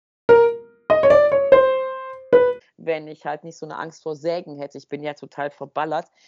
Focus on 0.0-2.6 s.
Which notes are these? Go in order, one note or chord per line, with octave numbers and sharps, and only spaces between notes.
A#4
D#5
C#5
D5
C#5
C5
B4